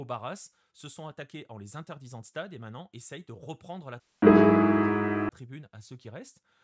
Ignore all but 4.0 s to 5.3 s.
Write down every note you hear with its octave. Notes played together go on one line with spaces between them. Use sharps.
G#2 F#3 E4 G#4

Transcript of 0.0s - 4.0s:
Barras, se sont attaqués en les interdisant de stade et maintenant essayent de reprendre la